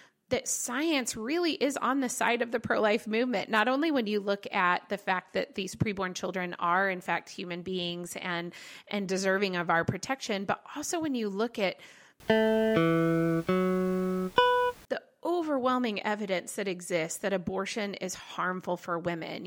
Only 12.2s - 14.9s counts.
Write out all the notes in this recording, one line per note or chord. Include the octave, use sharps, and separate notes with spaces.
A3
E3
F#3
B4